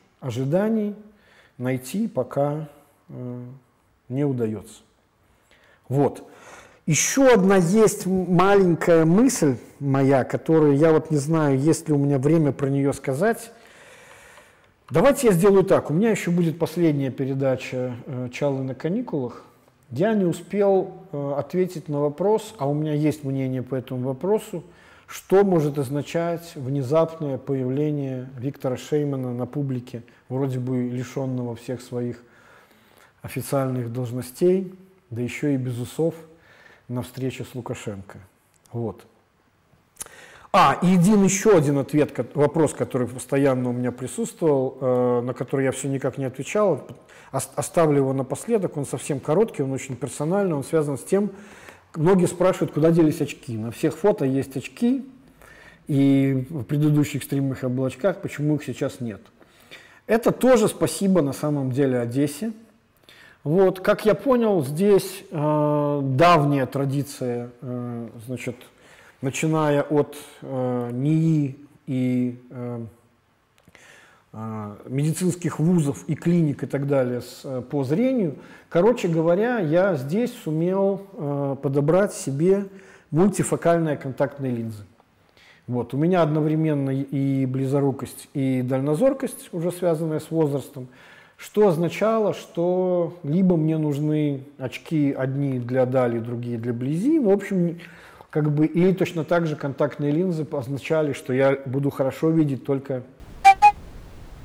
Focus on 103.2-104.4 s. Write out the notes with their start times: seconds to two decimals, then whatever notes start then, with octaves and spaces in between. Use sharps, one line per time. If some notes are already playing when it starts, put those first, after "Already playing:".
103.45 G5
103.62 G#5